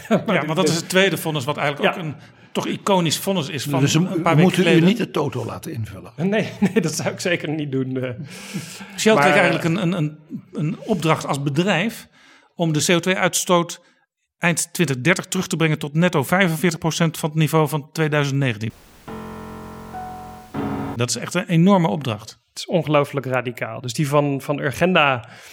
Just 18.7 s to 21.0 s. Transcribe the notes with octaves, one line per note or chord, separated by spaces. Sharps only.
F1
F#5
E1 D2 G#2 C#3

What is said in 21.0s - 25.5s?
Dat is echt een enorme opdracht. Het is ongelooflijk radicaal. Dus die van, van Urgenda,